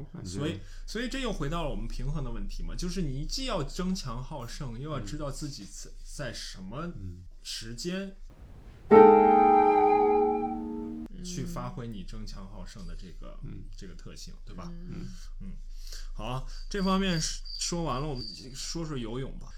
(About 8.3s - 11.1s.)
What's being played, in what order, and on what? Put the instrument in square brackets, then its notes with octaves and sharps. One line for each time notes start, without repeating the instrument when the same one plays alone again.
[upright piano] G#3 A4 [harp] A#3 D#4 [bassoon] G#4 [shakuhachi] G5